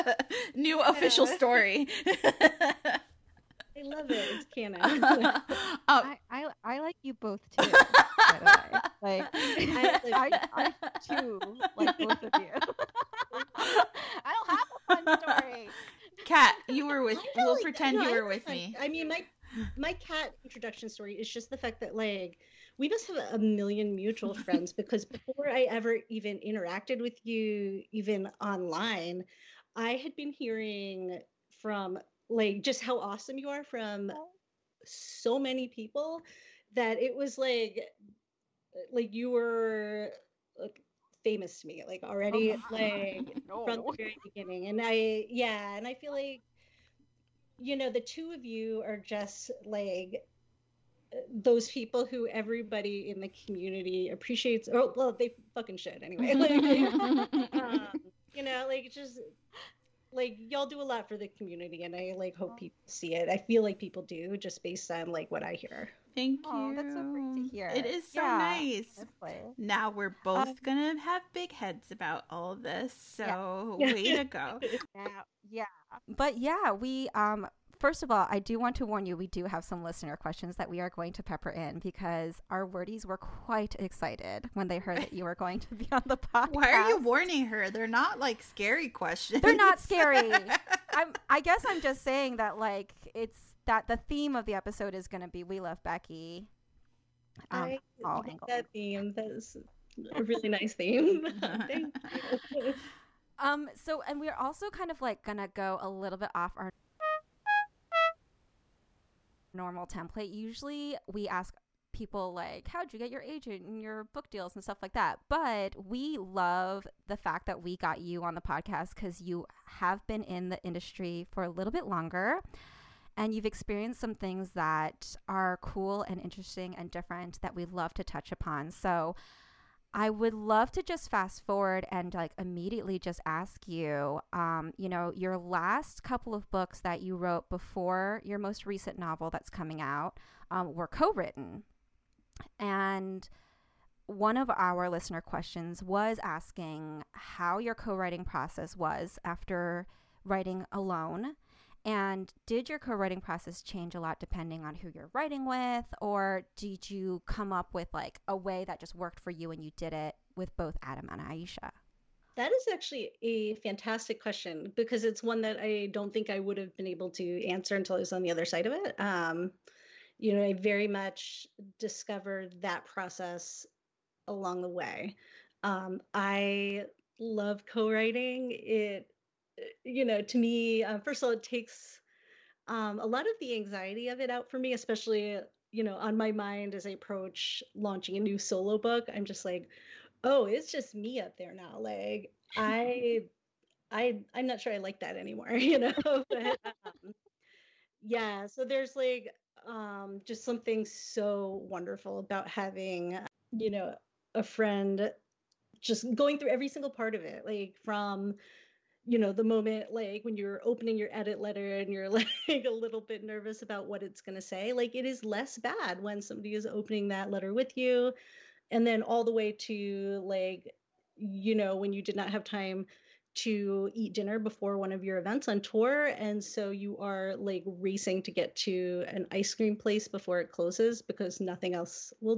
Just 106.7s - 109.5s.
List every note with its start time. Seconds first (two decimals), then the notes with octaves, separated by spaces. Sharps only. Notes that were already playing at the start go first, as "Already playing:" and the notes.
107.02 D#5
107.47 G#5
107.93 E5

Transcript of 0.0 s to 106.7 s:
New official story. I love it. It's canon. um, I, I, I like you both too. by the way. Like I, I, I too like both of you. I don't have a fun story. Kat, you were with. We'll like, pretend no, you were with me. I mean, my my cat introduction story is just the fact that like we must have a million mutual friends because before I ever even interacted with you, even online, I had been hearing from like just how awesome you are from so many people that it was like like you were like famous to me like already oh, like no. from the very beginning and i yeah and i feel like you know the two of you are just like those people who everybody in the community appreciates. Oh well they fucking should anyway. Like, um, you know like just like y'all do a lot for the community and i like hope people see it. I feel like people do just based on like what i hear thank you that's so great to hear it is so yeah, nice now we're both um, gonna have big heads about all this so yeah. way to go yeah yeah but yeah we um first of all, I do want to warn you, we do have some listener questions that we are going to pepper in because our wordies were quite excited when they heard that you were going to be on the podcast. Why are you warning her? They're not like scary questions. They're not scary. I'm, I guess I'm just saying that like it's that the theme of the episode is going to be we love Becky. Um, I like that theme. That's a really nice theme. Thank you. Um, so, and we're also kind of like gonna go a little bit off our